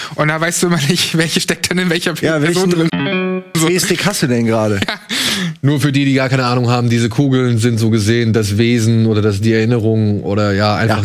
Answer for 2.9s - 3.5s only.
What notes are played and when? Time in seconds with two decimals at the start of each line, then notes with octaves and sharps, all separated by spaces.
2.93 F2
2.99 C#3
3.06 G3
3.12 F#3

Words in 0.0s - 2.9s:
und da weißt du immer nicht, welche steckt dann in welcher Ja, Person welchen drin.